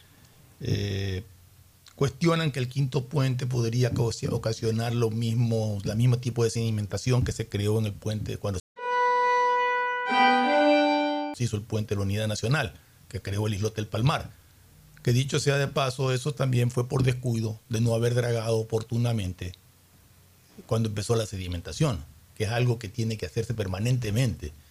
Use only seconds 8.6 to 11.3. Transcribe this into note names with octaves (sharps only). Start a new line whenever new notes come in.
B4
B3 G5
D4 G5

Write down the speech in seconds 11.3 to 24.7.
se hizo el puente de la Unidad Nacional, que creó el islote del Palmar. Que dicho sea de paso, eso también fue por descuido de no haber dragado oportunamente cuando empezó la sedimentación, que es algo que tiene que hacerse permanentemente